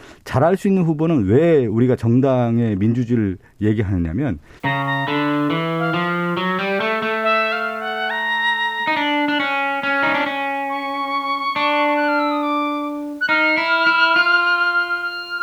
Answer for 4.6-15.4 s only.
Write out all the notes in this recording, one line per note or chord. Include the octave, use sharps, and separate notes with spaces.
C#3 A#5
A#5
D3 B5
E3
F5
F3
F#3
G3
A3
A3
E5
F5
F#5
A#5
D#4
D4
D4
C#4
C#4
D#4
D4
C#4
C#6
D4
F#6
F6
E6
D#6
D6
F#6
D#4 F6
E4
E4
F4
F6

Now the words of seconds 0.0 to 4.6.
잘할 수 있는 후보는 왜 우리가 정당의 민주주의를 얘기하느냐면